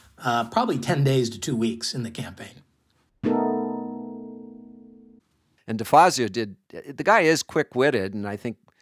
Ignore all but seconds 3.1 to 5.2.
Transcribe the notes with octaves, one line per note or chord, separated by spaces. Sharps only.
A3 B3 D#4 A4 A#4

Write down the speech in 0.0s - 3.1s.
uh, probably ten days to two weeks in the campaign.